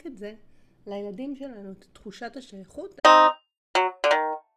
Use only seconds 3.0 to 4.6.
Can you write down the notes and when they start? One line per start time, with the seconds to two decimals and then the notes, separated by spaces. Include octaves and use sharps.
3.05 C4 D#4
3.75 F#3
4.04 D3
4.11 D#3